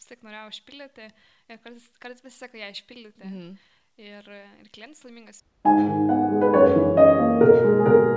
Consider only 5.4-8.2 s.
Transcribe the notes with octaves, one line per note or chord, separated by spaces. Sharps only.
G#2 G#5
D#3
B3 F#5
G#3
B4
F#2 C#5
E3
C#4 D#5
A#3
B2 A#4
G#3
G#4
B2 A#4